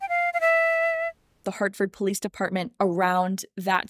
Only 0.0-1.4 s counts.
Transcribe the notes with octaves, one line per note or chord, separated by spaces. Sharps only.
G5
F5
F5
E5